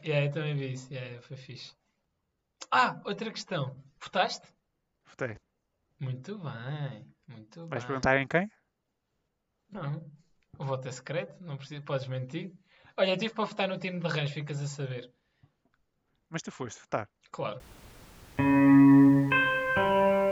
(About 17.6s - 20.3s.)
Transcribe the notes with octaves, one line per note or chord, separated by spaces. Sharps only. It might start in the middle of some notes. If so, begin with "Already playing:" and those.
C#3
C5
G3